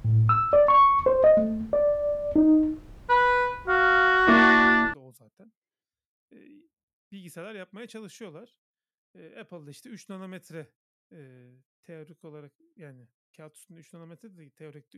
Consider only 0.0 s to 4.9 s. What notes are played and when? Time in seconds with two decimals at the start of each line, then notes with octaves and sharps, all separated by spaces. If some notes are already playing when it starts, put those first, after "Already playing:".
0.05 A2
0.29 E6
0.53 D5
0.68 C#6
1.06 C5
1.24 D#5
1.37 A3
1.73 D5
2.36 D#4
3.09 B4
3.68 F#4 F5
4.28 A#3 D4 E4